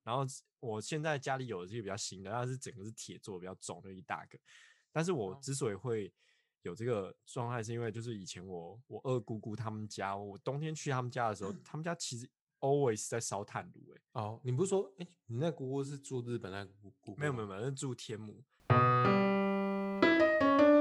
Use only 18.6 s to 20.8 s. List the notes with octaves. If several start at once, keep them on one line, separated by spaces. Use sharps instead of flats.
B2
G3
E4
D#5
C#4
D4